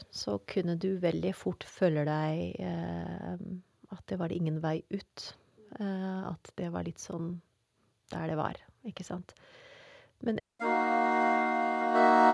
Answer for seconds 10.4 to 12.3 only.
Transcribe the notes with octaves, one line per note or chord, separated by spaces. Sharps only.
A#3 D#4 F#4 F5
E5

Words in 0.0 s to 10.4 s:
så kunne du veldig fort føle deg eh, at det var ingen vei ut. Eh, at det var litt sånn der det var, ikke sant. Men